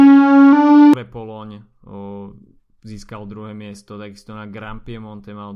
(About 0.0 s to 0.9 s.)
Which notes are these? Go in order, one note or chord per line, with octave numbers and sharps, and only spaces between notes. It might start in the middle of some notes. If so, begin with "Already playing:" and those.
Already playing: C#4
D4